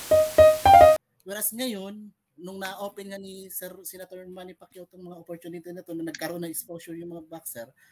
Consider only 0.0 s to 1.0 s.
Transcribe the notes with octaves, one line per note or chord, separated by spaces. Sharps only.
D#5
D#5
G5
F5
D#5